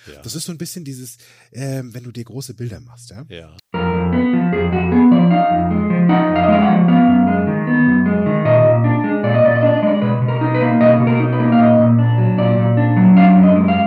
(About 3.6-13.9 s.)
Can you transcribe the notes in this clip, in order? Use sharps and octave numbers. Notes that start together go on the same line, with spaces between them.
F2 A#4
F2
B3
F3
F2 G#4
F2 F#4
B3 G#4
F3 D5
D#4 F5
F2
G#3
F3
D#4 F#5
F2
F5
D#5
G#3 F5
F#5
F3
B3 F5
F#2
G#3
D#3
B3
F#2
G#3
D#3
A#2 D#5
A#2
D4
G#3
A#2 D5
D#5
A#2 D5
D#5
D4 D5
D#5
G#3 D5
B2 B4
B2
A#4
D#4
B4
A#3
B2 D#5
B2
A#4
D#4
B4
A#3
F5
A#2 D#5
A#2
D4
F#3
A#2 D5
A#2
D4
F#3
D4 F5
F#2
D#5
G#3
F5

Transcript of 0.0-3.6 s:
Ja. Das ist so ein bisschen dieses, ähm, wenn du dir große Bilder machst, ja. Ja.